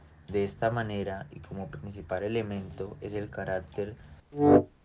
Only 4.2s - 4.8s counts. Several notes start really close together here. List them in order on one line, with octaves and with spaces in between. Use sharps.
D3 G2 B2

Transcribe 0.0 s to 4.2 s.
de esta manera y como principal elemento es el carácter